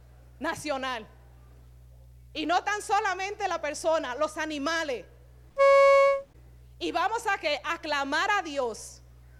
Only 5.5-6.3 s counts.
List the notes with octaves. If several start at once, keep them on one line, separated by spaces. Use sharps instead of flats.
C#5